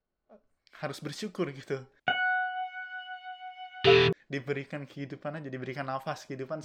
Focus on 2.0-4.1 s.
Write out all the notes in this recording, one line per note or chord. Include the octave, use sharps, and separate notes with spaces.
F#5
B2 E3 G4 A4 F5